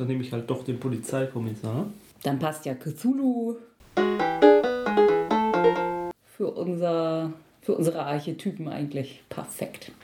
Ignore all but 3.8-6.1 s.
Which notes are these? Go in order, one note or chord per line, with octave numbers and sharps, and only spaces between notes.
G#3 F#4
E3 G4
D4 G#4
B3
G#3
G#4
E3
A3 A4
F3
A#4
F3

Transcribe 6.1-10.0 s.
für, unser, für unsere Archetypen eigentlich perfekt.